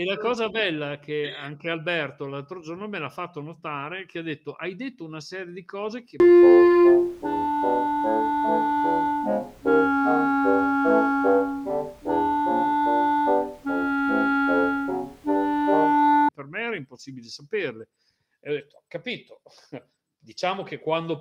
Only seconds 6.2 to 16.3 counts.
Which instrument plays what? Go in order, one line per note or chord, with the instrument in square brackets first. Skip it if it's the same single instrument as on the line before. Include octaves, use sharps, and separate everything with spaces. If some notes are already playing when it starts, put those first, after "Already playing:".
Already playing: [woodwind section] F4
F2
C3 F3
E2 D4
B2 G3 B3
A2
E3 A3
E2
C#3 F3 G#3 B3
D#2 C#4
D#3 G#3 B3
G2
E3 A3
G2
D3 G3 B3
E2 D4
C#3 F3 A#3
A#2
G3 B3
F2 C#4
C3 E3 A3
F2
C#3 F#3 B3
G2 D4
D#3 G3